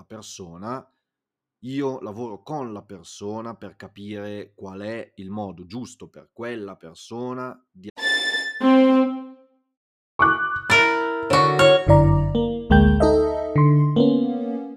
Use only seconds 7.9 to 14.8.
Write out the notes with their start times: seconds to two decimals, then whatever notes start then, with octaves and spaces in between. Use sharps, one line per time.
8.01 A6
8.62 C4
10.19 C#6 D6 F#6
10.70 E4 A#4 A6
11.30 D3 F#4 C#5 C#6
11.59 C#5 F6
11.87 G1 F#2 D3 E4 D5 A#5
12.35 A#3
12.70 A1 D2 G#3 A#3 G5 G6
13.00 D#4 A4 D#5 E5
13.56 D3 C6
13.96 A#3 B3 C#4